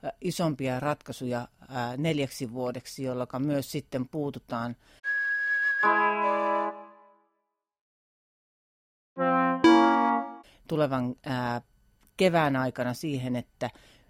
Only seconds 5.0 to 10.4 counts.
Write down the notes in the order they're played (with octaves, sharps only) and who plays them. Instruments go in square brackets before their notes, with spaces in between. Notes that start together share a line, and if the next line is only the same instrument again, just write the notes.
[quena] G#6
[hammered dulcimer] G#3 E4
[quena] D5
[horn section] F3 C4
[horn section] A#3 C#4 [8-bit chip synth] E4